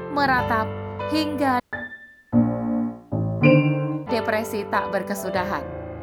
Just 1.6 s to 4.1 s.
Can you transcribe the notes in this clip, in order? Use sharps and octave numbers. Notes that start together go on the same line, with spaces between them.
A6
A#1
A1
D3 D#3 C5 D7 E7 F7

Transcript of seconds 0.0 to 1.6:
meratap, hingga